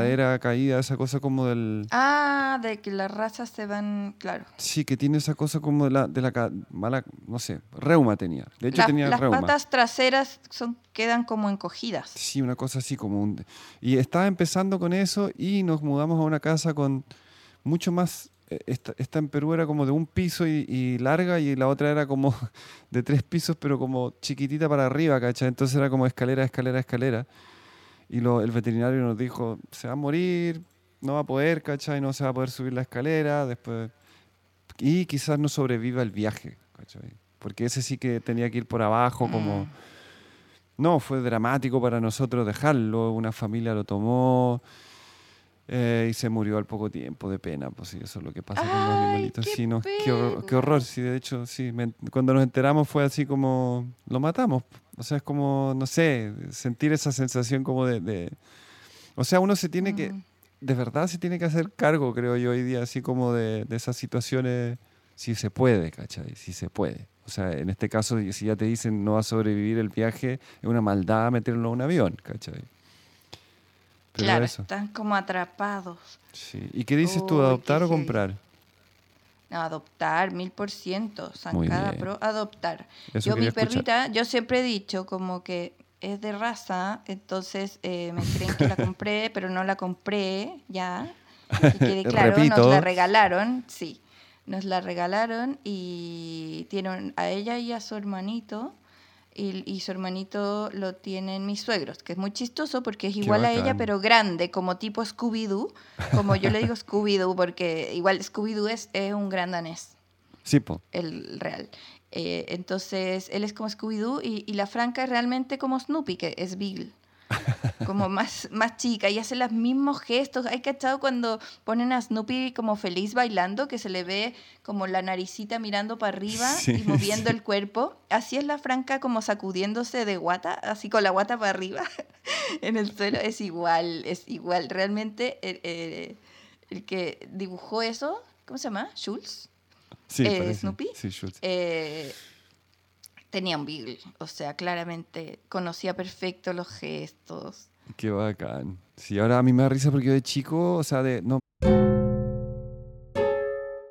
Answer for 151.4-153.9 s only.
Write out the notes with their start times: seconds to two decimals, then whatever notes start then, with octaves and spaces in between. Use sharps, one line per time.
151.62 D1 B1 G#3 F#4 A4 C5
153.15 G#4 A4 C#5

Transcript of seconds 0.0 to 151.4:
cadera caída, esa cosa como del... Ah, de que las razas se van, claro. Sí, que tiene esa cosa como de la, de la mala, no sé, reuma tenía. De hecho Las- tenía las reuma. patas traseras son, quedan como encogidas. Sí, una cosa así como un... Y estaba empezando con eso y nos mudamos a una casa con mucho más... eh, Esta, esta en Perú era como de un piso y, y larga y la otra era como de tres pisos pero como chiquitita para arriba, ¿cachai? Entonces era como escalera, escalera, escalera. Y lo- el veterinario nos dijo, se va a morir, no va a poder, ¿cachai? No se va a poder subir la escalera, después... Y quizás no sobreviva el viaje, ¿cachai? Porque ese sí que tenía que ir por abajo como... Mm. No, fue dramático para nosotros dejarlo, una familia lo tomó eh, y se murió al poco tiempo de pena, pues sí, eso es lo que pasa con los Ay, animalitos. qué Sí, no, qué, horror, qué horror, sí, de hecho, sí, me- cuando nos enteramos fue así como, lo matamos, o sea, es como, no sé, sentir esa sensación como de, de- o sea, uno se tiene que, Mm. de verdad se tiene que hacer cargo, creo yo, hoy día, así como de, de esas situaciones, si se puede, ¿cachai? Si se puede. O sea, en este caso, si ya te dicen no va a sobrevivir el viaje, es una maldad meterlo en un avión, ¿cachai? Claro, eso. están como atrapados. Sí. ¿Y qué dices tú, adoptar o comprar? No, adoptar, mil por ciento. Zancada. Pro, adoptar. Eso yo, mi escuchar. perrita, yo siempre he dicho como que es de raza, entonces eh, me creen que la compré, pero no la compré, ya. Que quede claro, nos la regalaron, sí. Nos la regalaron y tienen a ella y a su hermanito. Y, su hermanito lo tienen mis suegros, que es muy chistoso porque es igual a ella, pero grande, como tipo Scooby-Doo. Como yo le digo Scooby-Doo, porque igual Scooby-Doo es, es un gran danés. Sí, po. El real. Eh, entonces, él es como Scooby-Doo y, la Franca es realmente como Snoopy, que es Beagle. Como más, más chica y hace los mismos gestos. ¿Hay cachado cuando ponen a Snoopy como feliz bailando, que se le ve como la naricita mirando para arriba y moviendo el cuerpo? Así es la Franca como sacudiéndose de guata, así con la guata para arriba en el suelo. Es igual, es igual. Realmente el, eh, el que dibujó eso, ¿cómo se llama? ¿Schultz? Sí, eh, Snoopy, sí, eh, tenía un Beagle. O sea, claramente conocía perfecto los gestos. Qué bacán. Sí, ahora a mí me da risa porque yo de chico, o sea, de, no,